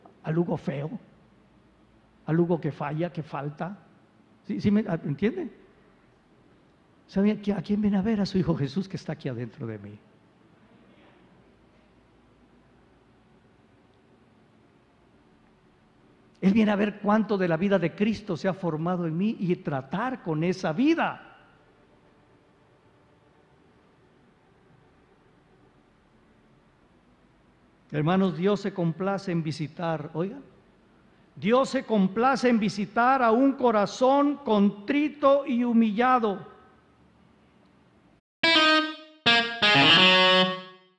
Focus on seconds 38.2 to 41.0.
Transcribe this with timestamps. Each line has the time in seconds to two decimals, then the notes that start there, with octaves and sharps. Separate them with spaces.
38.44 E4
38.55 D#4
39.27 A#3
39.63 G#3
39.75 C#3
39.82 D#3
39.89 E3
39.98 F#3